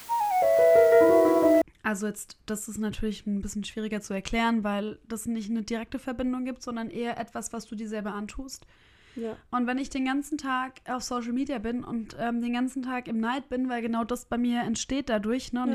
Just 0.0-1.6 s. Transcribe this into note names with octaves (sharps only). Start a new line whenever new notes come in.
A#5
G#5
F#5
C#5 E5
B4
A#4
A#4
E4
F#4
E4
D#4 E5